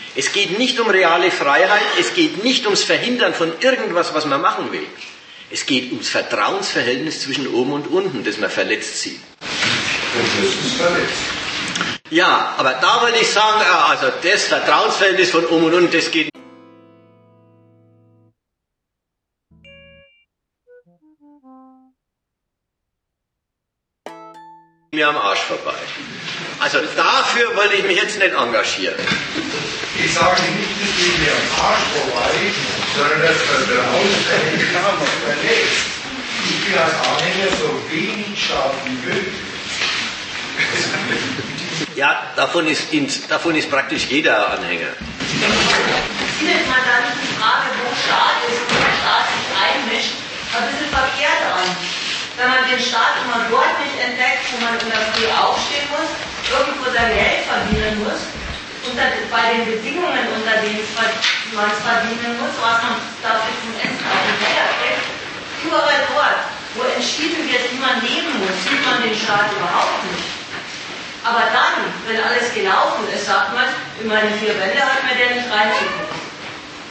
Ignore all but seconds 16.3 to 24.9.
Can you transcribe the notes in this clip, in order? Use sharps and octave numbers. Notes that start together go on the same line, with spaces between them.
A2 F3 B3 C4 E4
D#1 E3 A3
C#5 D7 F7
B4
F3
D#4
D4
C4
E3 A4 E5
A5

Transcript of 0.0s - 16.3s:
Es geht nicht um reale Freiheit, es geht nicht ums Verhindern von irgendwas, was man machen will. Es geht ums Vertrauensverhältnis zwischen oben und unten, das man verletzt sieht. Ja, aber da würde ich sagen, also das Vertrauensverhältnis von oben und unten, das geht